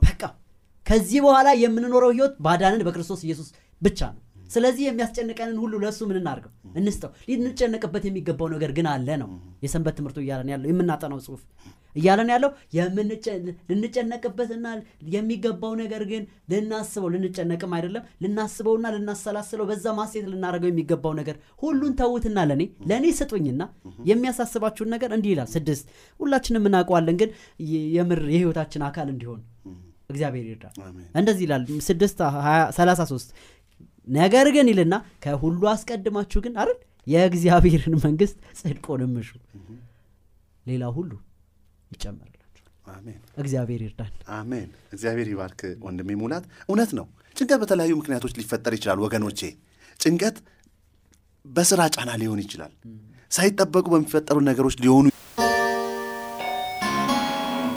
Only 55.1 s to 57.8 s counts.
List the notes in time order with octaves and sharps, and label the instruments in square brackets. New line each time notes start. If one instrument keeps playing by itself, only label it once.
[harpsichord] A#3 G4 D5
[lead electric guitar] F#5
[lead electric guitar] G#3 C#4 [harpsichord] F4
[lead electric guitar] D#2 B3 [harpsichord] C#4 C#6